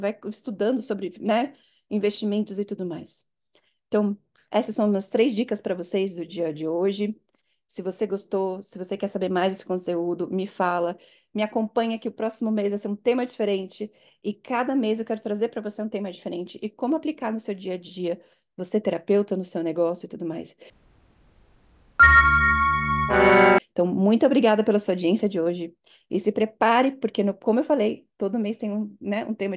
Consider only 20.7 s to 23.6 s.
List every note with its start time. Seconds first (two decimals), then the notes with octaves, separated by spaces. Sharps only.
22.00 D2 C#6 F6 A#6
23.10 B2 F#3 G3 F#6 C#7